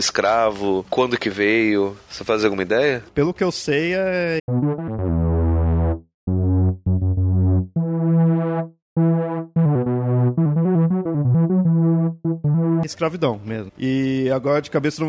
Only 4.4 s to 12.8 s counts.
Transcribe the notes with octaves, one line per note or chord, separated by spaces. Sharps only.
B2
D3
E3
A2
F#2
E2
F#2
F#2
F#2
F#2
E3
E3
E3
D3
B2
B2
E3
D3
E3
F#3
E3
F#3
E3
D3
B2
E3
F#3
E3
E3
D3
E3